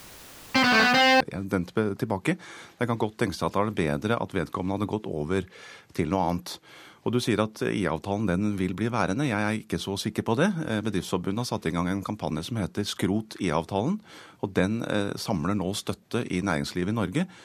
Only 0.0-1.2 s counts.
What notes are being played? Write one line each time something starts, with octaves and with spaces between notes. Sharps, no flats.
C4
B3
A3
B3
C4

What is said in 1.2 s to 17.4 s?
den tilbake. Det kan godt tenkes at det er bedre at vedkommende hadde gått over til noe annet. Og Du sier at IA-avtalen den vil bli værende. Jeg er ikke så sikker på det. Eh, Bedriftsforbundet har satt i gang en kampanje som heter Skrot IA-avtalen. og Den eh, samler nå støtte i næringslivet i Norge